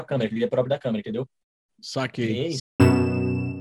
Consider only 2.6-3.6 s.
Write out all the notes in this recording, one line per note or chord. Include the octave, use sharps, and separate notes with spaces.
F#2 B2 E7